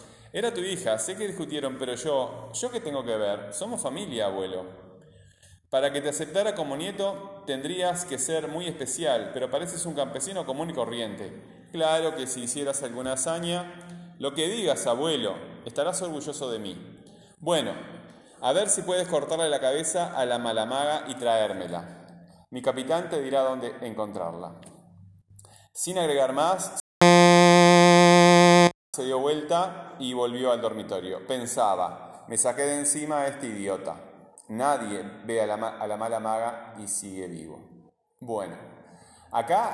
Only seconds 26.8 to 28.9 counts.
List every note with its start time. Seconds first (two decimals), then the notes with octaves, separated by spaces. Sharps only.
27.02 F3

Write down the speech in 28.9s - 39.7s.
se dio vuelta y volvió al dormitorio. Pensaba, me saqué de encima a este idiota. Nadie ve a la, a la mala maga y sigue vivo. Bueno, ¿acá